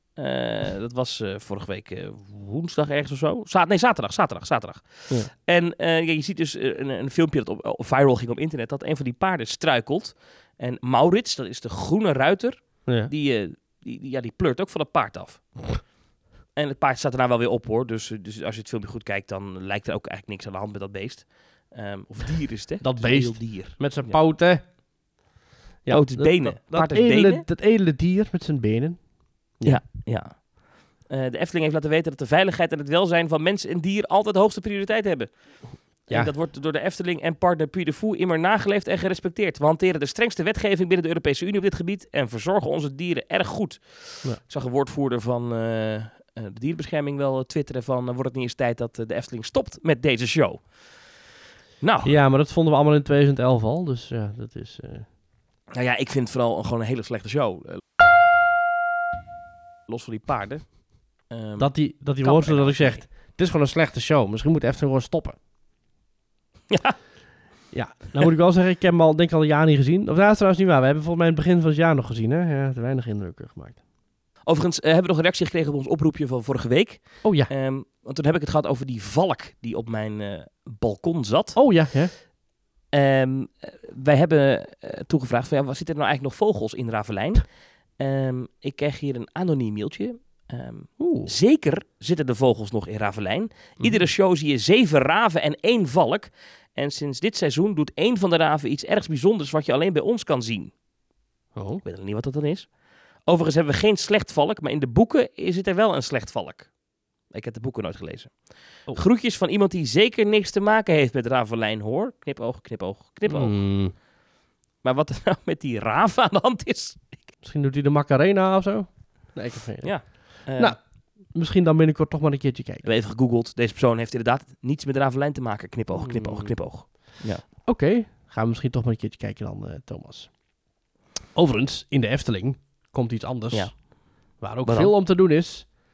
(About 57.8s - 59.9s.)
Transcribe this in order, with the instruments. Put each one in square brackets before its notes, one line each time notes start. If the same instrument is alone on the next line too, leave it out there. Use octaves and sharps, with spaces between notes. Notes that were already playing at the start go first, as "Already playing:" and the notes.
[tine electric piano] F5 F6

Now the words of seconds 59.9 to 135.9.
los van die paarden. Ehm, dat die, dat die Kap woord er dat ik nou zeg... Het is gewoon een slechte show. Misschien moet Efteling gewoon stoppen. Ja. Ja, nou moet ik wel zeggen, ik heb hem al, denk ik al een jaar niet gezien. Of dat is trouwens niet waar. We hebben volgens mij in het begin van het jaar nog gezien, hè? Ja, te weinig indruk eh, gemaakt. Overigens eh, hebben we nog een reactie gekregen op ons oproepje van vorige week. Oh ja. Ehm, want toen heb ik het gehad over die valk die op mijn eh, balkon zat. Oh ja, hè? Ehm, eh, wij hebben toegevraagd van ja, wat zitten er nou eigenlijk nog vogels in Ravelijn? Ik kreeg hier een anoniem mailtje. Ehm, zeker zitten de vogels nog in Ravelijn. Mhm. Iedere show zie je zeven raven en één valk. En sinds dit seizoen doet één van de raven iets ergs bijzonders wat je alleen bij ons kan zien. Oh. Ik weet nog niet wat dat dan is. Overigens hebben we geen slecht valk, maar in de boeken is het er wel een slecht valk. Ik heb de boeken nooit gelezen. Oh. Groetjes van iemand die zeker niks te maken heeft met Ravelijn, hoor. Knipoog, knipoog, knipoog. Hmm. Maar wat er nou met die raven aan de hand is... Misschien doet hij de Macarena of zo? Nee, ik heb geen idee. Ja. Eh, Nou, Misschien dan binnenkort toch maar een keertje kijken. Ik heb even gegoogeld. Deze persoon heeft inderdaad niets met Ravelijn te maken. Knipoog, knipoog, Hmm. knipoog. Oké, gaan we misschien toch maar een keertje kijken dan, eh, Thomas. Overigens, in de Efteling komt iets anders. Ja. Waar ook veel om te doen is.